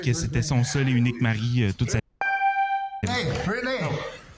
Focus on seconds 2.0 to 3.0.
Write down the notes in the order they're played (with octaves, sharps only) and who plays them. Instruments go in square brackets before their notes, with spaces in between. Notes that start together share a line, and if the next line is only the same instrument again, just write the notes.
[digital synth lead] G5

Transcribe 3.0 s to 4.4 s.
vie. Hey, Brittany!